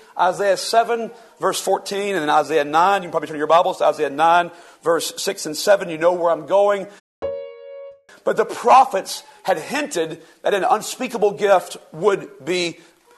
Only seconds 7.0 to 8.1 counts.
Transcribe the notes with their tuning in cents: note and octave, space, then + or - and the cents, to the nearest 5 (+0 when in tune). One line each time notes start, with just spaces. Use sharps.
A#4 +15 C#5 +0